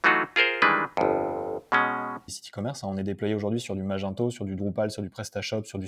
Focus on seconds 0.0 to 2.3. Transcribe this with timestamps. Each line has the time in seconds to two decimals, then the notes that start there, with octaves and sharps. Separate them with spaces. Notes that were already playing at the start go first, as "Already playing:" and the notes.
0.04 E3 F#3 A3 D#4 F4 F#4
0.36 F4 G#4 A#4 C5
0.62 D#3 E3 G3 G#3 D4 B4
0.97 G1 F2
1.72 B2 G#3 C#4